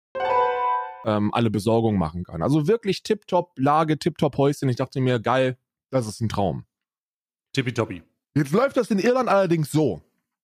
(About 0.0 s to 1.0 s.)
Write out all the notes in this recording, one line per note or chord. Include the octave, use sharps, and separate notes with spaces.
B4 C5 F#5 A5